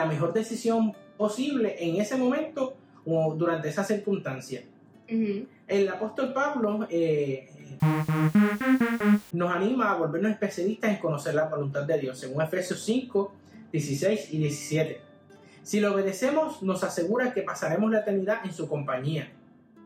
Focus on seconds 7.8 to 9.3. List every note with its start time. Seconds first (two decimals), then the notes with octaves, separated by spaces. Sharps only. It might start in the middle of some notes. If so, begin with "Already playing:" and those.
7.82 D#3
8.08 D#3
8.35 G#3
8.61 C4
8.80 A#3
9.00 G#3